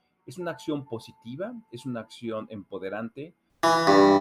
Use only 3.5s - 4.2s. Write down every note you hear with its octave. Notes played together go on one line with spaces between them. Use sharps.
E3
G2